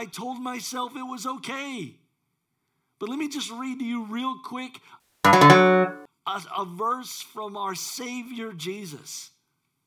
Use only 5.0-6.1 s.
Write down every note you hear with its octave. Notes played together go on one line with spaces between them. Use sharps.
G2
F#3
D3
F#3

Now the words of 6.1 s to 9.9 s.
a, a verse from our Savior Jesus.